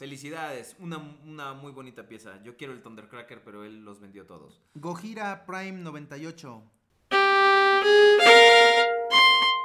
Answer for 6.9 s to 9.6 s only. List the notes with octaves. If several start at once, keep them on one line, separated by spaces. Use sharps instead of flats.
G4
G#4
A#4 F5
C6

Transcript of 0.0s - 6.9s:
Felicidades. Una, una muy bonita pieza. Yo quiero el Thundercracker, pero él los vendió todos. Gojira Prime 98.